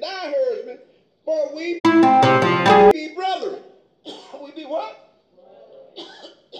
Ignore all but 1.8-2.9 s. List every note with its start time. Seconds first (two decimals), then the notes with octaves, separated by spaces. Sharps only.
1.85 E4
2.03 C4
2.22 C3
2.42 F3
2.66 G3 F#4 G#4